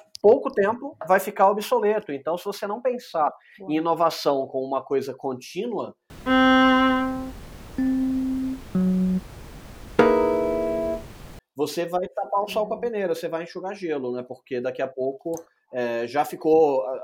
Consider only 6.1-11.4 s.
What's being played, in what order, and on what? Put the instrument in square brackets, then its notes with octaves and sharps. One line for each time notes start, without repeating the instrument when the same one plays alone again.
[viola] C4
[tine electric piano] C4
F#3
[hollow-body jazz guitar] A#3 D#4 E4 G#4 A#4 B4